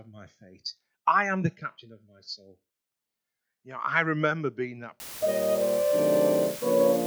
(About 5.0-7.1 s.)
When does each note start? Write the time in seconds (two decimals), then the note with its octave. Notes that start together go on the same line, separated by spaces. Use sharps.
5.23 A#2 G3 A#3 C#5 D#5
5.58 C5 D5
5.93 C3 D#3 F#3 A3 D4
6.62 C#3 F3 A#3 D4 B4 C#5